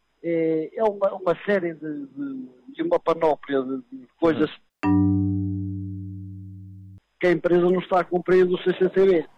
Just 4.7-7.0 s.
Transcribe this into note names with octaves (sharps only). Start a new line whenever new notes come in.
G2 F#3 D4